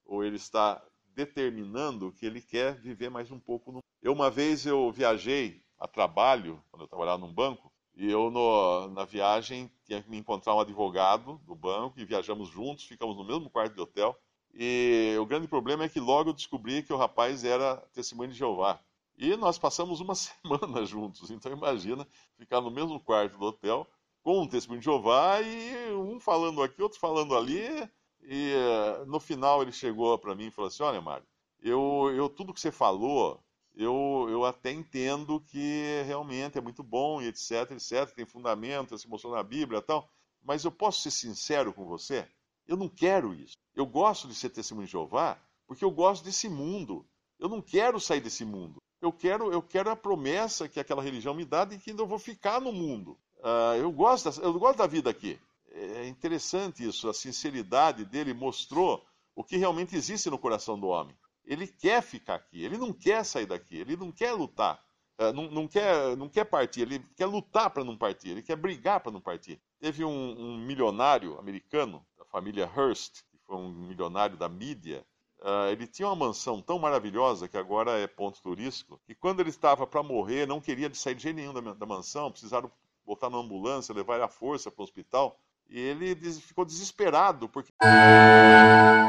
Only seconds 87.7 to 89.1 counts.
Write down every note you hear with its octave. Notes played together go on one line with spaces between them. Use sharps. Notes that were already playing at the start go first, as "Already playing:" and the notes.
A2 E4 A4 F#5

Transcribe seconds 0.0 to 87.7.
Ou ele está determinando que ele quer viver mais um pouco? No... Eu, uma vez, eu viajei a trabalho, quando eu trabalhava num banco, E eu, no, na viagem, tinha que me encontrar um advogado do banco e viajamos juntos, ficamos no mesmo quarto de hotel. E o grande problema é que logo eu descobri que o rapaz era testemunho de Jeová. E nós passamos uma semana juntos. Então imagina ficar no mesmo quarto do hotel com um testemunho de Jeová e um falando aqui, outro falando ali. E uh, no final ele chegou para mim e falou assim: Olha, Mário, eu, eu, tudo que você falou, eu, eu até entendo que realmente é muito bom e etc, etc, tem fundamento, se mostrou na Bíblia e tal, mas eu posso ser sincero com você? Eu não quero isso. Eu gosto de ser testemunho de Jeová porque eu gosto desse mundo. Eu não quero sair desse mundo. Eu quero, eu quero a promessa que aquela religião me dá de que ainda eu vou ficar no mundo. Uh, eu, gosto eu gosto da vida aqui. É interessante isso, a sinceridade dele mostrou o que realmente existe no coração do homem. Ele quer ficar aqui, ele não quer sair daqui, ele não quer lutar, uh, não, não, quer, não quer partir, ele quer lutar para não partir, ele quer brigar para não partir. Teve um, um, milionário americano, da família Hearst, que foi um milionário da mídia, Uh, ele tinha uma mansão tão maravilhosa, que agora é ponto turístico, que quando ele estava para morrer, não queria sair de jeito nenhum da, da mansão, precisaram botar na ambulância, levar ele à força para o hospital. E ele ficou desesperado, porque